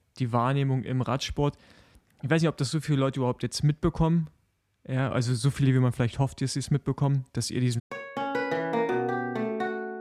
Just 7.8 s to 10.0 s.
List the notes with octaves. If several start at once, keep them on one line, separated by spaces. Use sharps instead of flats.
C#5
C#4
B4
E3
A#3
B2
G4
A3
F#4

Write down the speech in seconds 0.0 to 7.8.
die Wahrnehmung im Radsport. Ich weiß nicht, ob das so viele Leute überhaupt jetzt mitbekommen. Ja, also so viele, wie man vielleicht hofft, dass sie es mitbekommen, dass ihr diesen